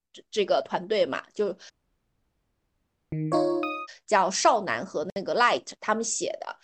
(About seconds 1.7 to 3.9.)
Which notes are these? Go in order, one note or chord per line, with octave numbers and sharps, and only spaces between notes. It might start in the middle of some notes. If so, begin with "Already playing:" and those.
D#3
D#4 F4 C#5
D#6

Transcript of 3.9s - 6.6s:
叫少男和那个 Light 他们写的。